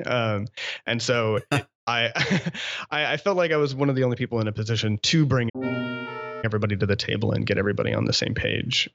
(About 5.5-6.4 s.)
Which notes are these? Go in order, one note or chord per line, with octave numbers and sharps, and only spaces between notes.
C3
B2 A#4
A4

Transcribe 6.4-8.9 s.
everybody to the table and get everybody on the same page.